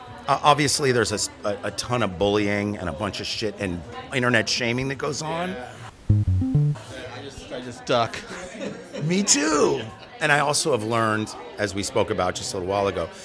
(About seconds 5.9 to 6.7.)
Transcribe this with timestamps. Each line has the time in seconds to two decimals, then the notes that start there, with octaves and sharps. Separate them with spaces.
6.09 G#2
6.27 F#2
6.41 C4
6.54 D3